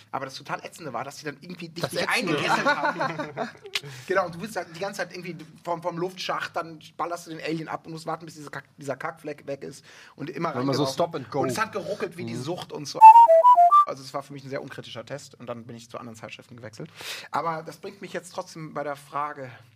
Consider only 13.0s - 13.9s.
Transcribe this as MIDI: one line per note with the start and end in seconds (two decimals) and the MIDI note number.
13.01 13.13 81
13.14 13.25 82
13.28 13.40 76
13.43 13.55 83
13.56 13.69 77
13.71 13.80 86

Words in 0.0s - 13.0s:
Aber das total ätzende war, dass die dann irgendwie dich Das nicht eingekesselt haben. genau, und du bist dann die ganze Zeit irgendwie vom, vom Luftschacht, dann ballerst du den Alien ab und musst warten, bis dieser, Kack, dieser Kackfleck weg ist. Und immer Immer so. Stop and Go. Und es hat geruckelt wie die Sucht und so.